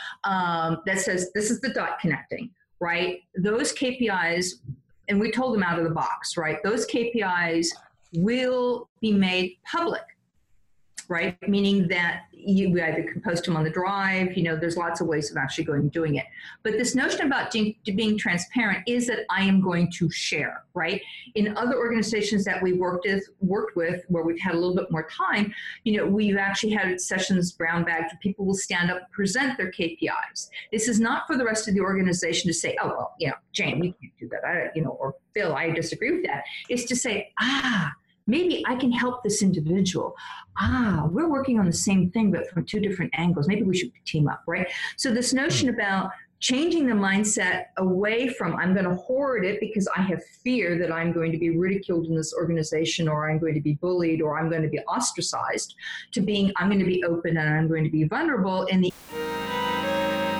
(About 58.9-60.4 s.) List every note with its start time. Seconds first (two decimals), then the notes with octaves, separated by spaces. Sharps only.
59.12 F#2 D#3 G#3 C4 D#4 A#4
59.48 B4
59.84 C#5